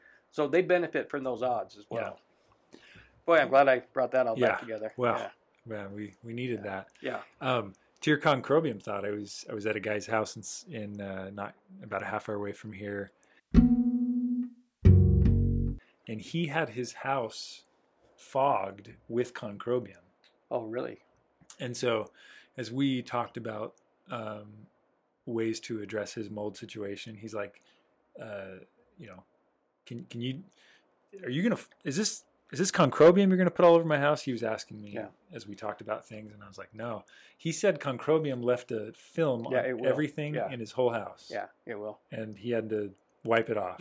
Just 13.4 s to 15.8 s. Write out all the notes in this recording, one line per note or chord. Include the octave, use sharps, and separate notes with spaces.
A#3 B3
C#2 F#2
F#1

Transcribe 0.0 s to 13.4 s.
So they benefit from those odds as well. Yeah. Boy, I'm glad I brought that all Yeah. back together. Wow. Yeah. man, we we needed that. Yeah. Um, to your concrobium thought, I was I was at a guy's house in, in uh, not about a half hour away from here,